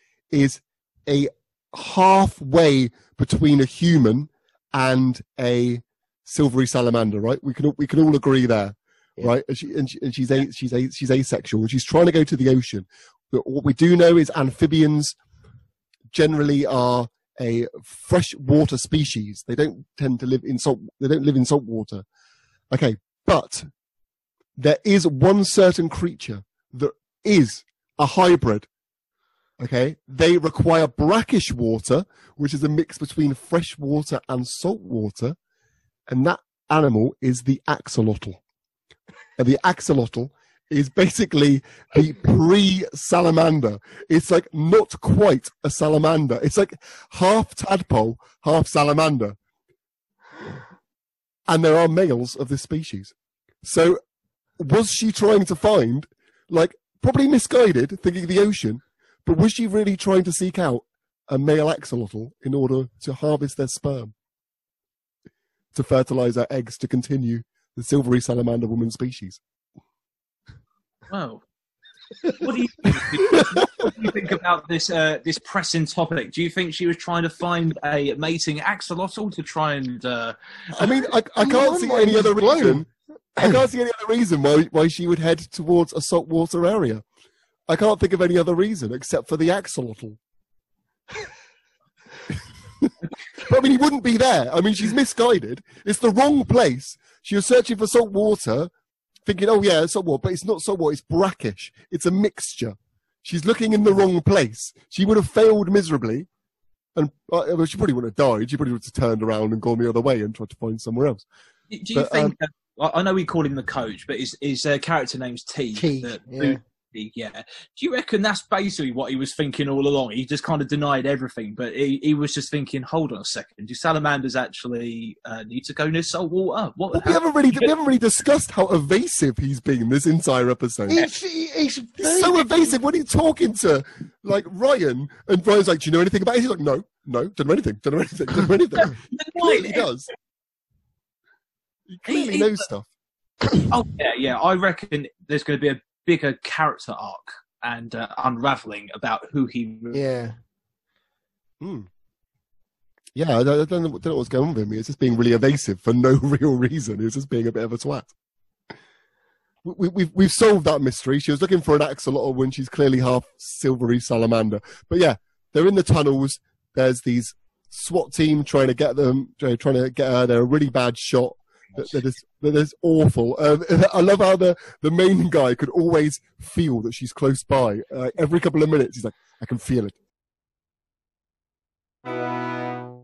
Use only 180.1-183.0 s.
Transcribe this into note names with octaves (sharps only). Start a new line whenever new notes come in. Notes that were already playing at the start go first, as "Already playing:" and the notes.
B2 B3 D#4 E4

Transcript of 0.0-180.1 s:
is a halfway between a human and a silvery salamander, right? We can all- we can all agree there, Yeah. right? And, she, and, she, and she's a, she's a, she's asexual, and she's trying to go to the ocean. But what we do know is amphibians generally are a freshwater species. They don't tend to live in salt. They don't live in salt water. Okay, but there is one certain creature that is a hybrid. Okay, they require brackish water, which is a mix between fresh water and salt water, and that animal is the axolotl. And the axolotl is basically the pre-salamander. It's like not quite a salamander. It's like half tadpole, half salamander. And there are males of this species. So was she trying to find, like, probably misguided, thinking the ocean, but was she really trying to seek out a male axolotl in order to harvest their sperm? To fertilize her eggs to continue the silvery salamander woman species? Wow. What do you think, what do you think about this uh, this pressing topic? Do you think she was trying to find a mating axolotl to try and? Uh... I mean, I, I can't see any other reason. I can't see any other reason why why she would head towards a saltwater area. I can't think of any other reason except for the axolotl. But I mean, he wouldn't be there. I mean, she's misguided. It's the wrong place. She was searching for salt water, thinking, oh yeah, so what? but it's not so what. it's brackish. It's a mixture. She's looking in the wrong place. She would have failed miserably. And uh, well, she probably would have died. She probably would have turned around and gone the other way and tried to find somewhere else. Do you But, think? uh, I know we call him the coach, but his his uh, character name's T. T, the- yeah. Yeah. Do you reckon that's basically what he was thinking all along? He just kind of denied everything, but he, he was just thinking, "Hold on a second, do salamanders actually uh, need to go near salt water? What? Well, we haven't really we haven't really discussed how evasive he's been this entire episode. He's, he's, He's so evasive when he's talking to like Ryan, and Ryan's like, "Do you know anything about it?" He's like, "No, no, don't know anything, don't know anything, don't know anything." he clearly does. He clearly he- knows stuff. Oh yeah, yeah. I reckon there's going to be a bigger character arc and uh, unraveling about who he. Yeah. Hmm. Yeah, I don't, I don't know, what's going on with him. He's just being really evasive for no real reason. He's just being a bit of a twat. We, we, we've we've solved that mystery. She was looking for an axolotl when she's clearly half silvery salamander. But yeah, they're in the tunnels. There's these SWAT team trying to get them, trying trying to get her. They're a really bad shot. That that is that is awful. Um, I love how the the main guy could always feel that she's close by. Uh, every couple of minutes, he's like, "I can feel it.